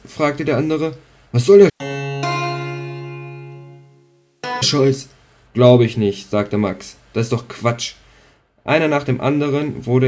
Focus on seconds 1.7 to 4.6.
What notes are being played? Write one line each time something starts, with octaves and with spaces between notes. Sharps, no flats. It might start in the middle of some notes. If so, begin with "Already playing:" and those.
C#3
F4
B3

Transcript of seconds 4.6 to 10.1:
Scheiß? Glaube ich nicht, sagte Max. Das ist doch Quatsch. Einer nach dem anderen wurde